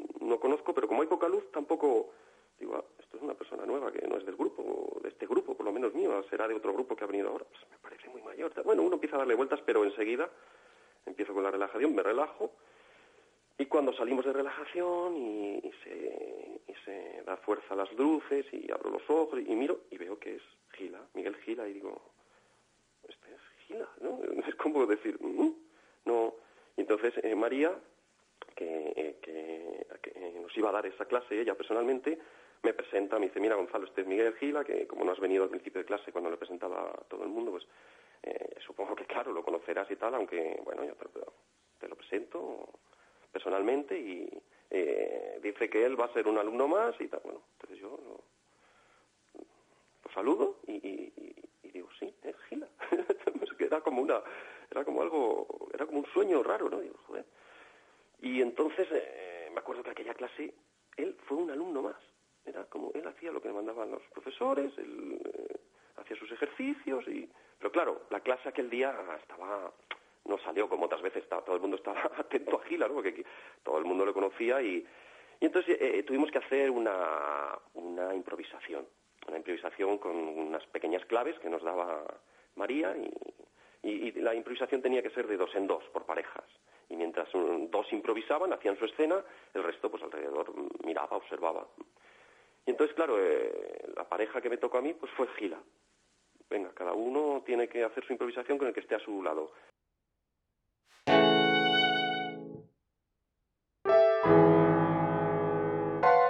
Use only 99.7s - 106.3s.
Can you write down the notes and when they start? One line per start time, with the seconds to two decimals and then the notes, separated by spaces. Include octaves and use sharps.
101.07 C#3 E3 A3 F#5
103.85 G4 A4 E5
104.23 G#1 E3 G#4 B5
106.03 B4 C#5 F5 F#5 A5 C6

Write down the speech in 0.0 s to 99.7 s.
no conozco, pero como hay poca luz, tampoco digo, es una persona nueva que no es del grupo, de este grupo, por lo menos mío, será de otro grupo que ha venido ahora. Pues me parece muy mayor. Bueno, uno empieza a darle vueltas, pero enseguida empiezo con la relajación, me relajo. Y cuando salimos de relajación y, se, y se da fuerza a las luces y abro los ojos y miro y veo que es Gila, Miguel Gila, y digo, este es Gila, ¿no? Es como decir, mm, no. Y entonces eh, María, que, que, nos iba a dar esa clase, ella personalmente, me presenta, me dice, mira Gonzalo, este es Miguel Gila, que como no has venido al principio de clase cuando le presentaba a todo el mundo, pues eh, supongo que claro, lo conocerás y tal, aunque, bueno, yo te, lo presento personalmente y eh, dice que él va a ser un alumno más y tal. Bueno, entonces yo lo saludo y, digo, sí, es Gila. era como una, era como algo, era como un sueño raro, ¿no? Digo. Y entonces eh, me acuerdo que aquella clase él fue un alumno más. Era como él hacía lo que mandaban los profesores, él eh, hacía sus ejercicios y pero claro, la clase aquel día estaba no salió como otras veces, estaba, todo el mundo estaba atento a Gila, ¿no? porque todo el mundo lo conocía y, y entonces eh, tuvimos que hacer una, una improvisación una improvisación con unas pequeñas claves que nos daba María y, la improvisación tenía que ser de dos en dos, por parejas. Y mientras dos improvisaban, hacían su escena, el resto pues alrededor miraba, observaba. Y entonces, claro, eh, la pareja que me tocó a mí pues fue Gila. Venga, cada uno tiene que hacer su improvisación con el que esté a su lado.